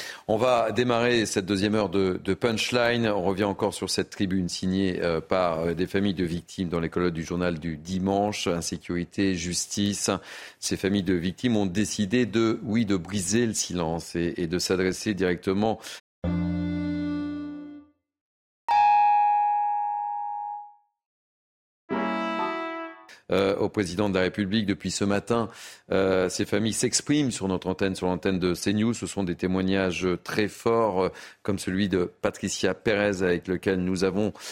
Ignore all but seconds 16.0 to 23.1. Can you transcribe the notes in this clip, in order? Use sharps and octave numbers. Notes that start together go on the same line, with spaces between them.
F2 F3 D4
G#5 A#5
G3 A#3 C#4 E4
F#4 A5 D#6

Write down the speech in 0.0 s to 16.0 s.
On va démarrer cette deuxième heure de, Punchline. On revient encore sur cette tribune signée euh, par euh, des familles de victimes dans les colonnes du journal du dimanche. Insécurité, justice. Ces familles de victimes ont décidé de, oui, de briser le silence et de s'adresser directement